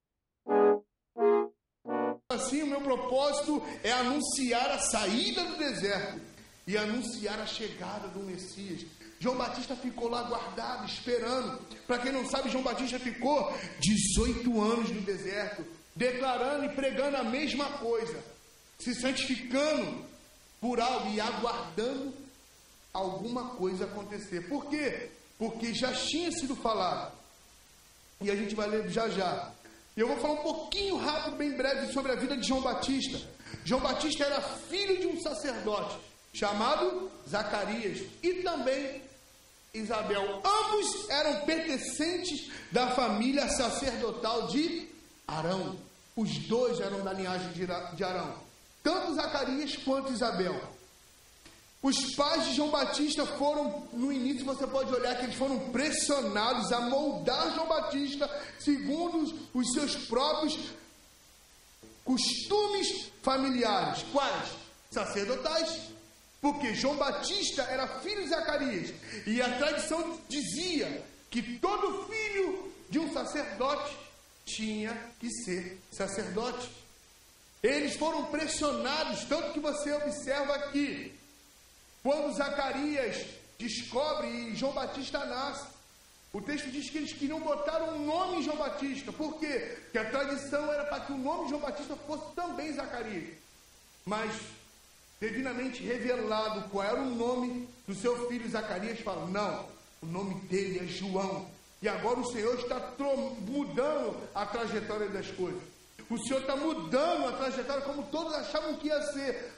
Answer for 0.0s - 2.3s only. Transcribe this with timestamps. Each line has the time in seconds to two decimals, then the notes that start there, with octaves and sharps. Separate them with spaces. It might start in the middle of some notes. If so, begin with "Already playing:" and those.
0.47 G#3 B3 D4 G#4
1.17 A#3 F4 G#4
1.86 B2 A#3 D4 F#4 B4